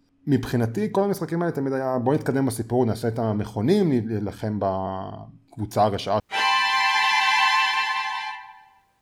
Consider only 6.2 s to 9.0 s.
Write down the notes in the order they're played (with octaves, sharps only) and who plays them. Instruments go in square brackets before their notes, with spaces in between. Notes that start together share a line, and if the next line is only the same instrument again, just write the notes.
[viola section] G5 A5 B5 C6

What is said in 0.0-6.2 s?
מבחינתי כל המשחקים האלה תמיד היה בוא נתקדם בסיפור, נעשה את המכונים, נלחם בקבוצה הרשעה